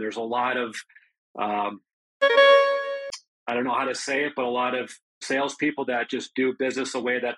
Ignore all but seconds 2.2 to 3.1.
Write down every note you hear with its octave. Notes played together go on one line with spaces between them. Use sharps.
C#5
A#4
C#5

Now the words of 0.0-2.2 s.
There's a lot of, um,